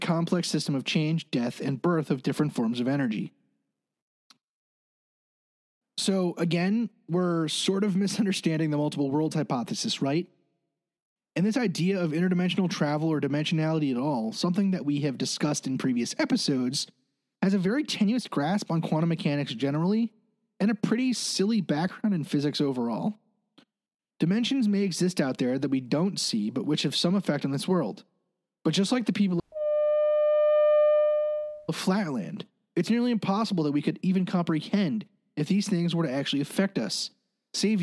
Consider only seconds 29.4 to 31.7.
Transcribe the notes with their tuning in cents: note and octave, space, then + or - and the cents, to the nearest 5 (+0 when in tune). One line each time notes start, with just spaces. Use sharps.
D5 +40